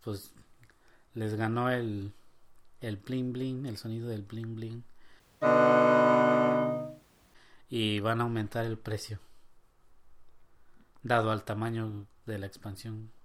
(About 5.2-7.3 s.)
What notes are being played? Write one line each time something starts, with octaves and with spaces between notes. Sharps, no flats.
B2 D3 B3 D#4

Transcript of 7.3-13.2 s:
y van a aumentar el precio, dado al tamaño de la expansión.